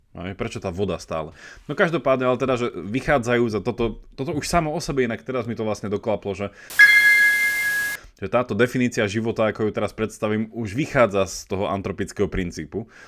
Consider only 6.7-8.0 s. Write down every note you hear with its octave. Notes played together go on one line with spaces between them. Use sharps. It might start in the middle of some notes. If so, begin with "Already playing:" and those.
G#6 C7